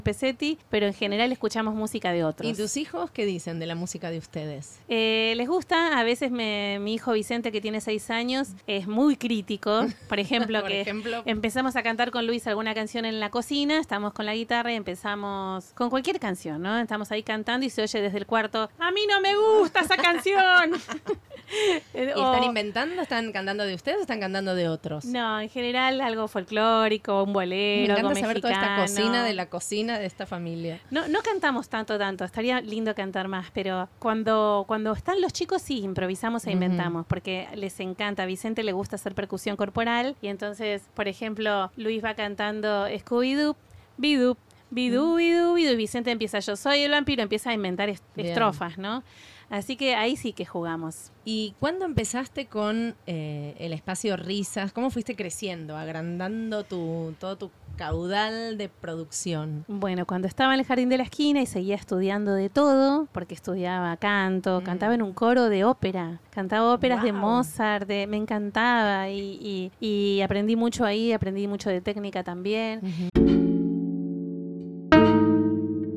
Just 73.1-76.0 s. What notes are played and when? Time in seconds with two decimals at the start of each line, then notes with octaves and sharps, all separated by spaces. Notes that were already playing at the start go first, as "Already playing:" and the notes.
73.15 F3 A3 C#4 D4 F#4
74.92 G#2 E3 A3 D#4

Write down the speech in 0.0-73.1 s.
Pesetti, pero en general escuchamos música de otros. ¿Y tus hijos qué dicen de la música de ustedes? Eh, les gusta, a veces me- mi hijo Vicente, que tiene seis años, es muy crítico. Por ejemplo, Por que ejemplo. empezamos a cantar con Luis alguna canción en la cocina, estamos con la guitarra y empezamos con cualquier canción, ¿no? Estamos ahí cantando y se oye desde el cuarto, a mí no me gusta esa canción. Eh, ¿Y o- están inventando? ¿Están cantando de ustedes o están cantando de otros? No, en general algo folclórico, un Me bolero, encanta algo saber toda esta cocina de la cocina de esta familia. No, no cantamos tanto, tanto. Estaría lindo cantar más, pero cuando, cuando están los chicos sí improvisamos e inventamos, porque les encanta. A Vicente le gusta hacer percusión corporal y entonces, por ejemplo, Luis va cantando Scooby-Doo, Bidoo, Bidoo, Bidoo, Bidoo, y Vicente empieza Yo soy el vampiro, empieza a inventar est- Bien. estrofas, ¿no? Así que ahí sí que jugamos. ¿Y cuándo empezaste con eh, el espacio Risas? ¿Cómo fuiste creciendo, agrandando tu, todo tu caudal de producción? Bueno, cuando estaba en el jardín de la esquina y seguía estudiando de todo, porque estudiaba canto, cantaba en un coro de ópera, cantaba óperas de. Mozart, de- me encantaba y, y- y aprendí mucho ahí, aprendí mucho de técnica también